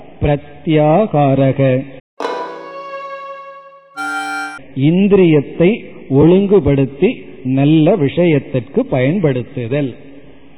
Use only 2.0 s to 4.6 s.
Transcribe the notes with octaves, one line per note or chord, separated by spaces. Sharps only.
E3 G3 B4 C#5
D3 G5 F6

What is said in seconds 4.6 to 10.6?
இந்திரியத்தை ஒழுங்குபடுத்தி நல்ல விஷயத்திற்கு பயன்படுத்துதல்.